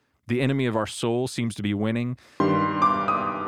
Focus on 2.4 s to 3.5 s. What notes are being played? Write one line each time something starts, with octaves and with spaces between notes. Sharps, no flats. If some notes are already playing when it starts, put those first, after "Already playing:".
Already playing: G2 D#3 G3 C6
D6
D#6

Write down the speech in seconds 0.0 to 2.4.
the enemy of our soul seems to be winning,